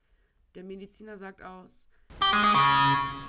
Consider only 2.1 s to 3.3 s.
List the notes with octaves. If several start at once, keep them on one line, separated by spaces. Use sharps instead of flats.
G4
G#3
G#3
C#3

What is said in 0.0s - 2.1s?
Der Mediziner sagt aus,